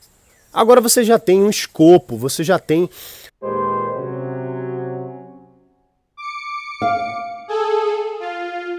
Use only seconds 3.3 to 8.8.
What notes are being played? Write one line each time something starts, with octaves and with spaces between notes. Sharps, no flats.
D#2 A#2 G#3 G4 B4 C5
C3 F#3 C#4
D6 C#7
F5
G#4 A4
F4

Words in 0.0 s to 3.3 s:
Agora você já tem um escopo, você já tem